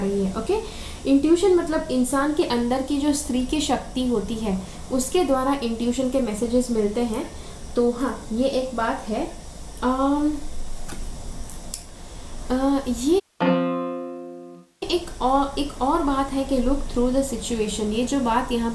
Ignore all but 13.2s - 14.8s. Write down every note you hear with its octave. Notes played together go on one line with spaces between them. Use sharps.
F3 C4